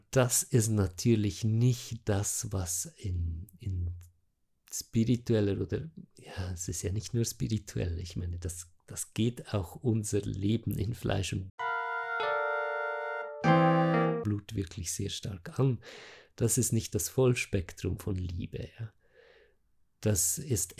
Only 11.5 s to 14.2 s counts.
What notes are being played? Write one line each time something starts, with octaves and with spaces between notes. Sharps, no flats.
A#4 F5 F#5 B5
A4 D5
E3 C4 G4 G#4 D5 G5 C6
A#3